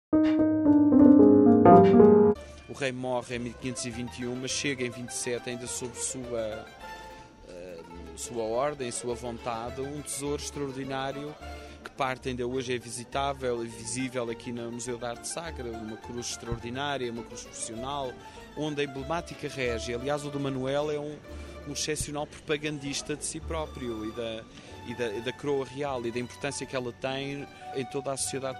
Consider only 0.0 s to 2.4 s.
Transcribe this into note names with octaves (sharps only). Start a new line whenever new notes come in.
D#4
D#4
D4
C4
D4
C4
G#3
A#3
F3
G3
A#3
G#3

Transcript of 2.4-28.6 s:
O rei morre em 1521, mas chega em 27, ainda sob sua, uh, sua ordem, sua vontade, um tesouro extraordinário parte ainda hoje é visitável e visível aqui no Museu da Arte Sacra, uma cruz extraordinária, uma cruz profissional, onde a emblemática régia, aliás o do Manuel é um, um excepcional propagandista de si próprio e da, e da, da coroa real e da importância que ela tem em toda a sociedade